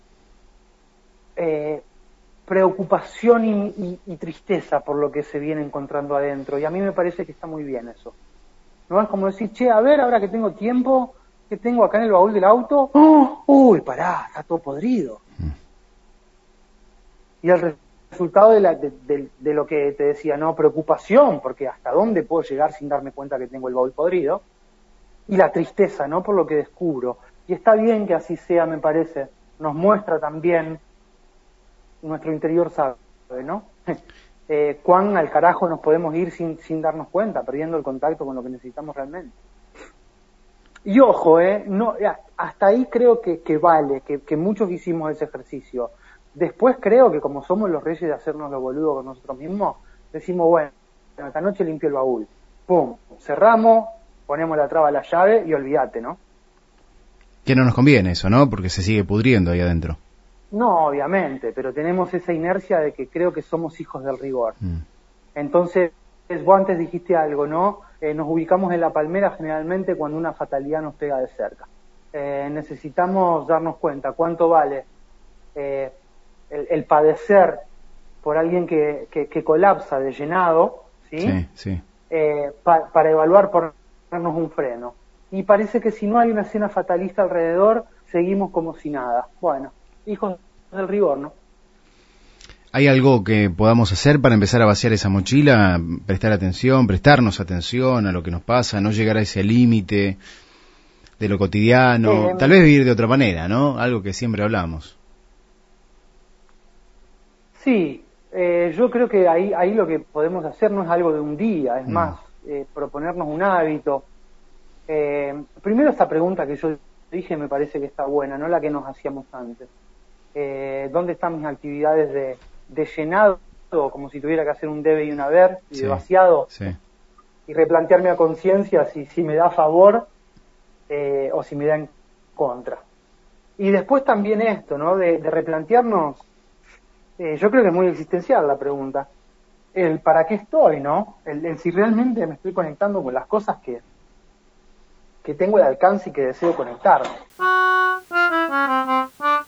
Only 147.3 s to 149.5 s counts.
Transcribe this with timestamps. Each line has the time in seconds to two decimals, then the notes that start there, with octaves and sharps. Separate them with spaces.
147.41 F#4
148.13 F4
148.31 E4
148.51 C#4
148.68 C4
148.87 C4
149.23 D4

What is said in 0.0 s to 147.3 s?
eh, preocupación y, tristeza por lo que se viene encontrando adentro. Y a mí me parece que está muy bien eso. No es como decir, che, a ver, ahora que tengo tiempo, que tengo acá en el baúl del auto? ¡Oh! Uy, pará, está todo podrido. Y el resultado de, la, de, lo que te decía, no, preocupación, porque hasta dónde puedo llegar sin darme cuenta que tengo el baúl podrido y la tristeza, ¿no? Por lo que descubro. Y está bien que así sea, me parece. Nos muestra también nuestro interior sabe, ¿no? eh, cuán al carajo nos podemos ir sin, darnos cuenta, perdiendo el contacto con lo que necesitamos realmente. Y ojo, ¿eh? No, hasta ahí creo que, que vale, que, que, muchos hicimos ese ejercicio. Después creo que como somos los reyes de hacernos los boludos con nosotros mismos, decimos, bueno, esta noche limpio el baúl. Pum, cerramos, ponemos la traba a la llave y olvídate, ¿no? Que no nos conviene eso, ¿no? Porque se sigue pudriendo ahí adentro. No, obviamente, pero tenemos esa inercia de que creo que somos hijos del rigor. Mm. Entonces, vos antes dijiste algo, ¿no? Eh, nos ubicamos en la palmera generalmente cuando una fatalidad nos pega de cerca. Eh, necesitamos darnos cuenta cuánto vale eh, el, padecer por alguien que, que, colapsa de llenado, ¿sí? Sí, sí. para evaluar por un freno. Y parece que si no hay una escena fatalista alrededor, seguimos como si nada. Bueno, hijos del rigor, ¿no? ¿Hay algo que podamos hacer para empezar a vaciar esa mochila? Prestar atención, prestarnos atención a lo que nos pasa, no llegar a ese límite de lo cotidiano, eh, tal vez vivir de otra manera, ¿no? Algo que siempre hablamos. Sí, eh, yo creo que ahí, ahí lo que podemos hacer no es algo de un día, es mm. más, eh, proponernos un hábito. Eh, primero esta pregunta que yo dije me parece que está buena, no la que nos hacíamos antes. ¿Dónde están mis actividades de, de, llenado, como si tuviera que hacer un debe y un haber, y de vaciado? Y replantearme a conciencia si, si me da favor o si me da en contra. Y después también esto, ¿no? De, replantearnos, yo creo que es muy existencial la pregunta el para qué estoy, ¿no? El, si realmente me estoy conectando con las cosas que, que tengo el alcance y que deseo conectarme.